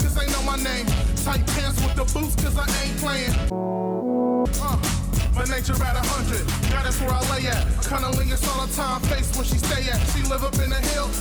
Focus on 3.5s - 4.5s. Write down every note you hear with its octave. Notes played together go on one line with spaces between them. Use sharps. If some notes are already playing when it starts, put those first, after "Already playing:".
Already playing: A2 F#3
A2 F#3 B3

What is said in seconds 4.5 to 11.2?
Uh. My nature at a hundred, is where I lay at. Cunnilingus all the time, face where she stay at. She live up in the hill,